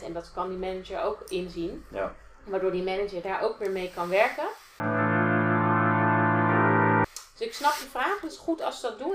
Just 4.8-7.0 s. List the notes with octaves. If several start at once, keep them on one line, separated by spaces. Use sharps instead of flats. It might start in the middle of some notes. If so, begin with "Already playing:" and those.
Already playing: A2 E3 A3 D4
F4 A4
G4 A#4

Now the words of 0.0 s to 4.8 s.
En dat kan die manager ook inzien. Ja. Waardoor die manager daar ook weer mee kan werken.